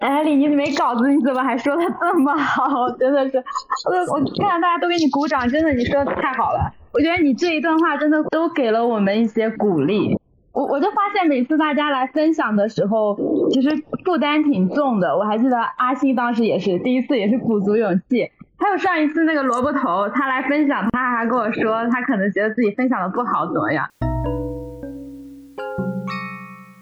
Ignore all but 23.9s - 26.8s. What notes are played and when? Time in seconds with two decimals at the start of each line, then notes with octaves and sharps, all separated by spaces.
24.01 A#1 B2 D#4 E5 A#5
24.24 D4 B4
24.83 C#4
25.58 G#4 C5 G#5 F6
25.78 C3 F#3 G3
26.08 C#6 D6 E6 A#6 C#7 D#7